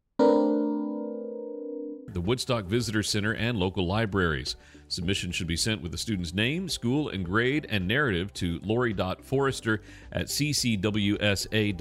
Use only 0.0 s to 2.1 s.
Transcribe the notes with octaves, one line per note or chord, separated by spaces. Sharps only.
A3 C4 D4 A#4 B4